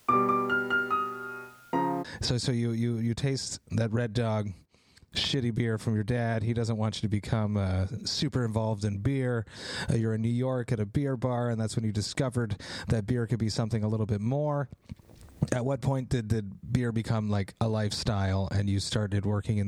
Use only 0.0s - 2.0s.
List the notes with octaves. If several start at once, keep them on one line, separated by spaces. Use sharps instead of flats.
B2 G3 D6
D6
F6
F6
D#6
C#3 F3 A#5